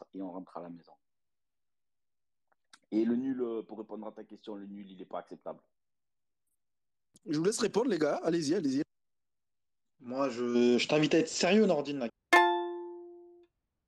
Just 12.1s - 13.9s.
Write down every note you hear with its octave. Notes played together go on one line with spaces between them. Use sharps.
F4 A5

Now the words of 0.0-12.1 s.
et on, rentre à la maison. Et le nul, euh, pour répondre à ta question, le nul, il n'est pas acceptable. Je vous laisse répondre, les gars. Allez-y, allez-y. Moi, je, je t'invite à être sérieux, Nordine.